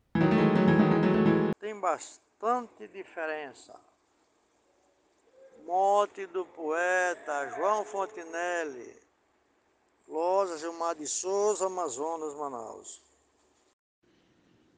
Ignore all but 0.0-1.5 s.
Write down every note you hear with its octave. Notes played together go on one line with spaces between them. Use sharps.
E3
D#3 F#3
A3
E3 G#3
F#3 A3
E3 G#3
D#3 F#3
E3 G#3
F#3 A3
F#3 A3
E3 G#3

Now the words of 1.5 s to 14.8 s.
tem bastante diferença. Mote do poeta João Fontinelli, Loja Gilmar de Souza, Amazonas, Manaus.